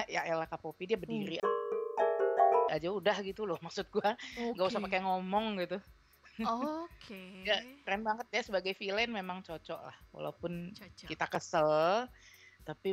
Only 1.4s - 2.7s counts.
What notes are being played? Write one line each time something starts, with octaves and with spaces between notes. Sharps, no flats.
G#4 A#4 D5 C6 C#6
A4
G#4 A#4 D5 E5 G#5 A5
G4 A#4 C5
D5 E5 F5 G5 C#6
A4 A#4 A5 B5